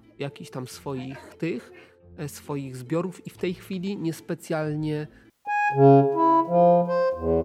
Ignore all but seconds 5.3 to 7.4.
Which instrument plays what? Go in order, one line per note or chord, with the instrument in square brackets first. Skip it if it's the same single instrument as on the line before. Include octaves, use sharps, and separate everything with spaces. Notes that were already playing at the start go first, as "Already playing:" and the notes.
[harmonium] G#5
C#3
E4
F3
C5
E2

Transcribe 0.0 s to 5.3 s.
jakichś tam swoich tych, e, swoich zbiorów i w tej chwili niespecjalnie